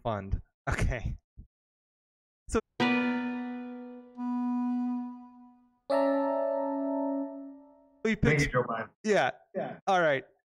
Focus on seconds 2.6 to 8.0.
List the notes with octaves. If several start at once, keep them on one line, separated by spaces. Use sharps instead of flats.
B3 A#4 B4 D5
B3
C#4 D5 E5 A5 A#5